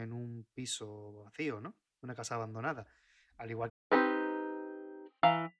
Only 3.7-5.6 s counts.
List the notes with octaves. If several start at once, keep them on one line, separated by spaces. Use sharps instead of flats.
C4 D#4 G4 B4
E3 F5 A#5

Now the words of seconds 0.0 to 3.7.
en un piso vacío, ¿no? Una casa abandonada. Al igual